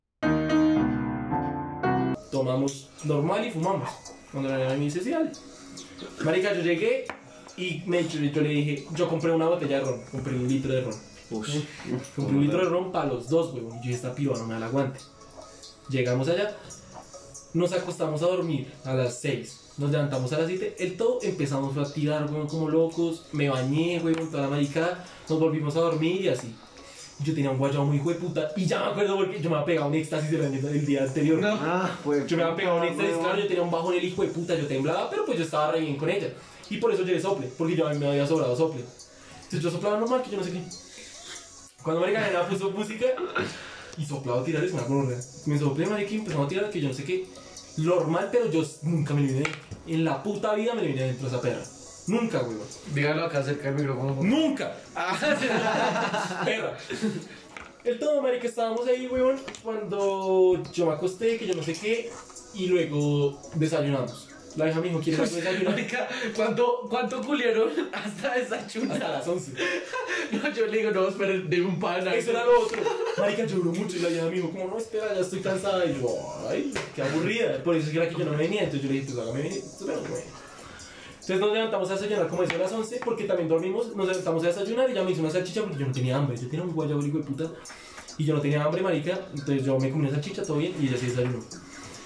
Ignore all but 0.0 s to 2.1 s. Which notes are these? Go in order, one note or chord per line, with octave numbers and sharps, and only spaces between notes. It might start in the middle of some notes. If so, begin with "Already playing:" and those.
D#2 D#3 D#4
D#4
C#2 B2
F2 D3 F3
C2 C3 E3 F#4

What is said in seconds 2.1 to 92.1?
tomamos normal y fumamos. Cuando la dice, sí, dale. Marica, yo llegué y me, yo, yo le dije, yo compré una botella de ron, compré un litro de ron. Ush. Compré un litro de ron para los dos, weón. Y yo esta piba no me el aguante. Llegamos allá, nos acostamos a dormir a las 6. Nos levantamos a las 7. El todo empezamos a tirar, weón, como locos. Me bañé, weón, toda la maricada. Nos volvimos a dormir y así. Yo tenía un guayabo muy hijo de puta. Y ya me acuerdo porque yo me había pegado un éxtasis del, del día anterior. Ah, pues. Yo me había pegado un éxtasis, claro, yo tenía un bajo en el hijo de puta, yo temblaba, pero pues yo estaba re bien con ella. Y por eso llevé sople, porque yo a mí me había sobrado sople. Entonces yo soplaba normal, que yo no sé qué. Cuando Marica Nena puso música y soplaba a tirar, es una gorra. Me soplé, Marica, y empezamos a tirar, que yo no sé qué. Normal, pero yo nunca me lo vine En la puta vida me lo vine dentro de esa perra. Nunca, weón. Dígalo acá cerca del micrófono. por. Nunca. Perra. El todo, marica, estábamos ahí, weón, cuando yo me acosté, que yo no sé qué, y luego desayunamos. La hija me dijo, ¿quieres algo de desayunar? Marica, ¿cuánto, ¿cuánto culieron hasta esa Hasta las 11. No, yo le digo, no, esperen, denme un pan. Eso era lo otro. Marica lloró mucho y la vieja me dijo, como no, espera, ya estoy cansada. Y yo, ay, qué aburrida. Por eso es que era que yo no me venía. Entonces yo le dije, pues hágame venir. Bueno, bueno. Entonces nos levantamos a desayunar como eso a las 11 porque también dormimos, nos levantamos a desayunar y ya me hizo una salchicha porque yo no tenía hambre. Yo tenía un guayabo hijo de puta y yo no tenía hambre, marica. Entonces yo me comí una salchicha, todo bien, y ella sí desayunó.